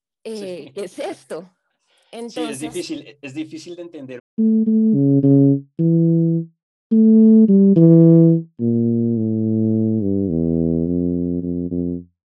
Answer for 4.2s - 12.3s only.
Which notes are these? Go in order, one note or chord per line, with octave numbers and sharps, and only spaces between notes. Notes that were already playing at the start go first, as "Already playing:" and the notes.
A3
A3
C#3
C#3
E3
A3
G3
E3
A#2
A2
G2
E2
F2
F2
F2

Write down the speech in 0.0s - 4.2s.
eh, qué es esto. Sí, es difícil, es difícil de entender.